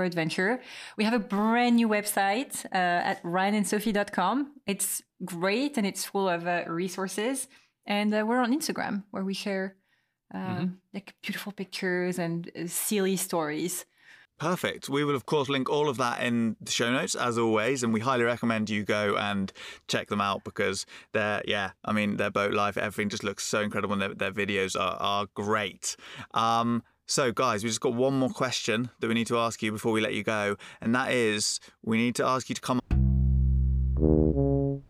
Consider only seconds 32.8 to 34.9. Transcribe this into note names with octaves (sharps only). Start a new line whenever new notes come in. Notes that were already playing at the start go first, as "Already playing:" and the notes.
C2
D#2
C#3